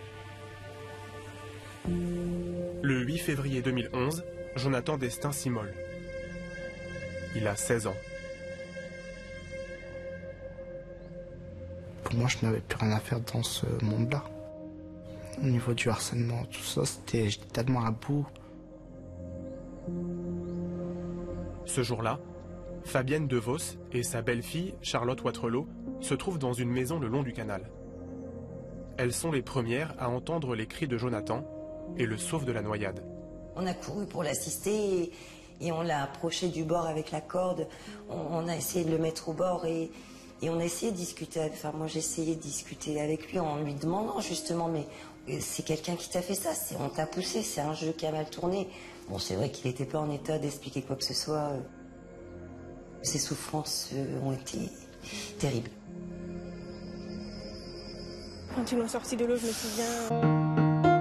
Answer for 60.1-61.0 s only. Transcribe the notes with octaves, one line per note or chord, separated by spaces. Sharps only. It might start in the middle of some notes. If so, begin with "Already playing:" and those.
Already playing: D#3 A#3
D#3
D#3
F4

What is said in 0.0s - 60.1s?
Le 8 février 2011, Jonathan Destin s'immole. Il a 16 ans. Pour moi, je n'avais plus rien à faire dans ce monde-là. Au niveau du harcèlement, tout ça, c'était j'étais tellement à bout. Ce jour-là, Fabienne DeVos et sa belle-fille, Charlotte Watrelot, se trouvent dans une maison le long du canal. Elles sont les premières à entendre les cris de Jonathan et le sauve de la noyade. On a couru pour l'assister et, on l'a approché du bord avec la corde. On, a essayé de le mettre au bord et, on a essayé de discuter. Enfin, moi, j'ai essayé de discuter avec lui en lui demandant justement, mais c'est quelqu'un qui t'a fait ça, on t'a poussé, c'est un jeu qui a mal tourné. Bon, c'est vrai qu'il n'était pas en état d'expliquer quoi que ce soit. Ses souffrances euh, ont été terribles. Quand ils m'ont sorti de l'eau, je me souviens,